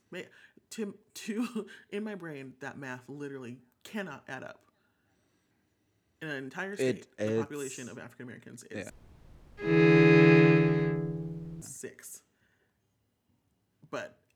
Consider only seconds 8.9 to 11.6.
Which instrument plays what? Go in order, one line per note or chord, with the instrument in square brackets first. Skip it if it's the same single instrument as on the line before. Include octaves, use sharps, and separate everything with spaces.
[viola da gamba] D3 E3 G#4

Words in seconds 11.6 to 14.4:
6. But